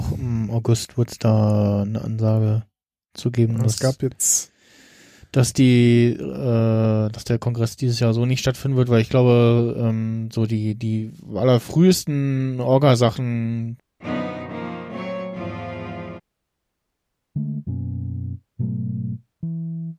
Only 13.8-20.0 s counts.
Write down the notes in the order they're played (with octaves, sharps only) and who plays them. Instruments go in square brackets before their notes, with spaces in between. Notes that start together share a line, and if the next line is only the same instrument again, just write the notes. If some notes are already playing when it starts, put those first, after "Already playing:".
[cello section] F#2 B2 D3 F3 B3 D#4
D#3 F3 A#3
A#2 F#3 A3 C4 C#5
E2 G#2 F3 F4
[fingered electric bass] D3 G#3 A3
F#2 B2 A#3 C#4
G#2 B2 F#3 A3
E3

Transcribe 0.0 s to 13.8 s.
auch im August wird's da eine Ansage zu geben. Es dass- gab jetzt, dass die, äh, dass der Kongress dieses Jahr so nicht stattfinden wird, weil ich glaube, ähm, so die die allerfrühesten Orga-Sachen